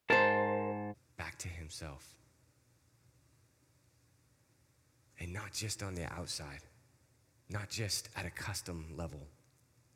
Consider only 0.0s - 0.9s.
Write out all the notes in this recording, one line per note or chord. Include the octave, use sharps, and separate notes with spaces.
G#2 A#4 C5 A5